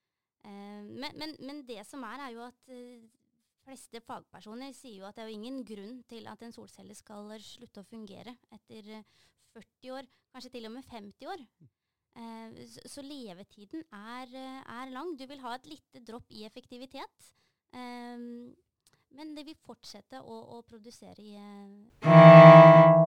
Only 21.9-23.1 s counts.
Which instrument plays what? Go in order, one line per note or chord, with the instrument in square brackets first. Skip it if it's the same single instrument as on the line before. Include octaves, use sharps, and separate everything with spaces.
[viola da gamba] D#3 E3 E4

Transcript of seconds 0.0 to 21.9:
Eh, men, men, men, det som er, er jo at fleste fagpersoner sier jo at det er jo ingen grunn til at en solcelle skal slutte å fungere etter 40 år, kanskje til og med 50 år. Så levetiden er, er lang. Du vil ha et lite dropp i effektivitet. Men det vil fortsette å, å produsere i,